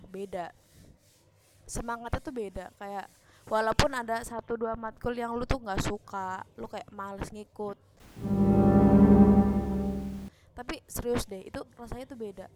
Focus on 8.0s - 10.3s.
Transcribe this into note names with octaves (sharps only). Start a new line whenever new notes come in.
G#1 C#2 G3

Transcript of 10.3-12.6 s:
Tapi serius deh itu rasanya tuh beda.